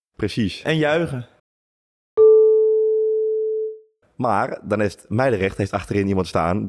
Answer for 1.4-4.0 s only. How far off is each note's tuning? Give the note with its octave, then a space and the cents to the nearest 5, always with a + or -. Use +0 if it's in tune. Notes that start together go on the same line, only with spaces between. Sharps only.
A4 -15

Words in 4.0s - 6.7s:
Maar dan heeft Meiderecht heeft achterin iemand staan.